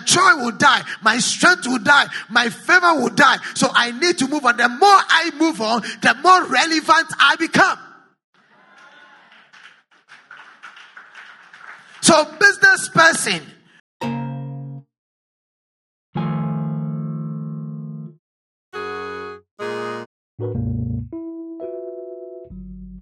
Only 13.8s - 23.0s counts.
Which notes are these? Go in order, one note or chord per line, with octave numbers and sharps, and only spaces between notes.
C#3 A#3 A#4 C5 A#5
D#3 F3 A3 G#5
F#2 F#4 G#4
A#2 G#3 G#4
A2 D4 F#4 A#4 B4
C#2 G2 B2 G#3 A#3
E4
F4 F#4 B4 E5
G1 F#3